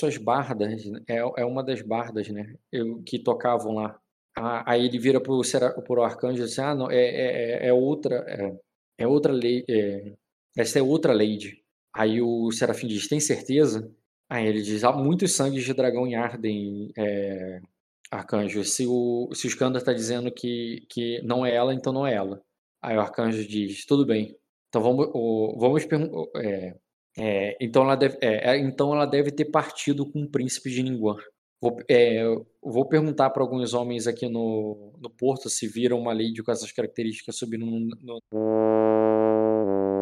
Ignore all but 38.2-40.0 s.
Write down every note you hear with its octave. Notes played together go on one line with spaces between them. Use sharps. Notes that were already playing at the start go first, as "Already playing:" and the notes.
A2
G2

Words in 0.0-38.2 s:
suas bardas. né? É, é uma das bardas, né? Eu, que tocavam lá. Ah, aí ele vira pro, pro arcanjo e diz assim, ah, não, é, é, é- é outra. É, é outra lei. É, essa é outra lady. Aí o Serafim diz, tem certeza? Aí ele diz, há muitos sangues de dragão em Arden, é, Arcanjo. Se o, se o Skandar está dizendo que, que não é ela, então não é ela. Aí o Arcanjo diz, tudo bem. Então vamos, vamos perguntar. então, ela deve, é, é, então ela deve ter partido com o príncipe de Ningguan. Vou, é, vou perguntar para alguns homens aqui no, no porto se viram uma lady com essas características subindo no, no